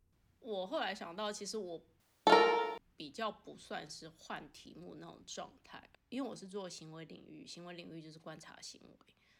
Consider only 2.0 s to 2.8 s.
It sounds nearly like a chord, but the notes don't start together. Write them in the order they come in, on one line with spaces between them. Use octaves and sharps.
A4 F4 A#4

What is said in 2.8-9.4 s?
比较不算是换题目那种状态，因为我是做行为领域，行为领域就是观察行为。